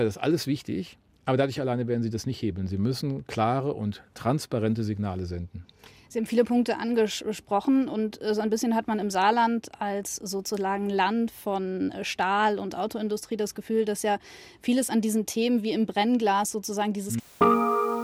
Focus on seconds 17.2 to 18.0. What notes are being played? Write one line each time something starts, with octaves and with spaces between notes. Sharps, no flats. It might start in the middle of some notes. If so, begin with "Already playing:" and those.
A#3 G#4 D6 D#6